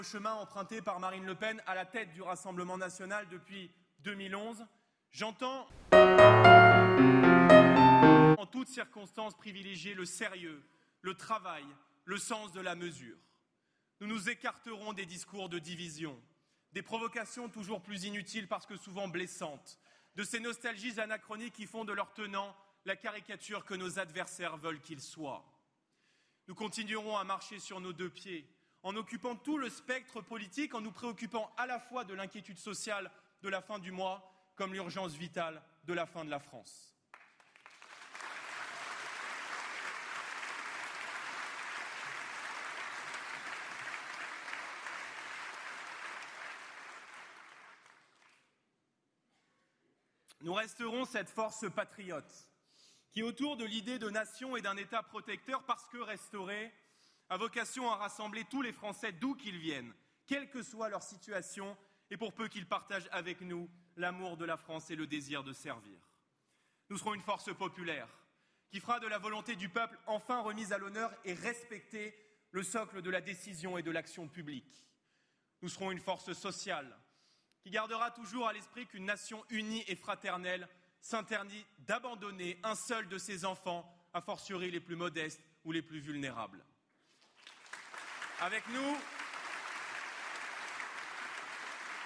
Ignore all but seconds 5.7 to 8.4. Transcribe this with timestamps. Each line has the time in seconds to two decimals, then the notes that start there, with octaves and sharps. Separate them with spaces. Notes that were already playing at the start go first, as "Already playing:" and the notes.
5.92 F#3 D#5
6.18 A2 D#5
6.44 F#3 F5
6.71 F#3
6.97 C3
7.23 F3
7.50 C3 D#5
7.76 C3 A5
8.02 D#3